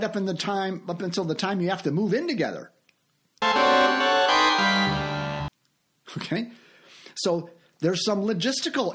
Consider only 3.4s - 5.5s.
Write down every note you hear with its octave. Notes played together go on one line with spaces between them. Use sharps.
A3 A4 C5 F5 G#5
C4 D4 F#4 G4 C#5
A4 C#5 F#5
D#4 B4 G5 G#5 C6 D6
G3 F5 B5
D2